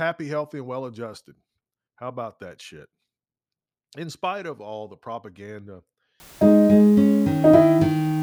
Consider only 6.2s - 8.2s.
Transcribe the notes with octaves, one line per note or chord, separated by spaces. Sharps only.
G#3 D#4
G#3
C#4
D#3
D#4
D#3 E4
D#3